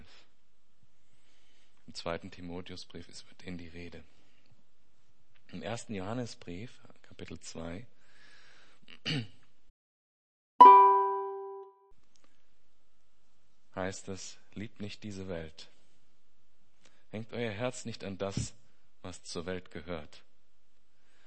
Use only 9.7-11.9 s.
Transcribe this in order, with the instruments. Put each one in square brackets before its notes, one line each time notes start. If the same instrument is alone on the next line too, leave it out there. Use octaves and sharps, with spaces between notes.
[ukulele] G4 B5